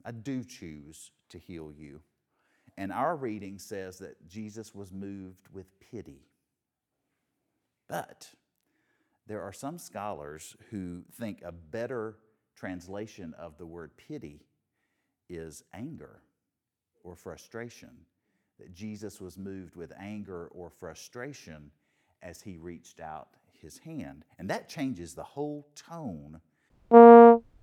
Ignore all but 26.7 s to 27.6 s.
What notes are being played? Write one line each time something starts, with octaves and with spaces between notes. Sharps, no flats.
A#3